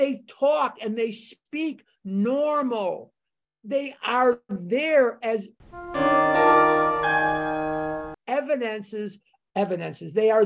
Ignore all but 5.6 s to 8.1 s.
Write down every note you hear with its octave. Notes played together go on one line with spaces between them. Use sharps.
F4
D#3 C#4 D4 D5 D6
F4 A#4 A5
D#3 G#5 G6 G#6